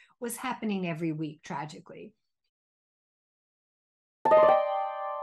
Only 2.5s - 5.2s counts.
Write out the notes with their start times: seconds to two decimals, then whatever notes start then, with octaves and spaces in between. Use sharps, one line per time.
4.25 A5
4.31 D#5
4.37 C6
4.43 D5
4.48 G5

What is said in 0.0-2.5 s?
was happening every week, tragically.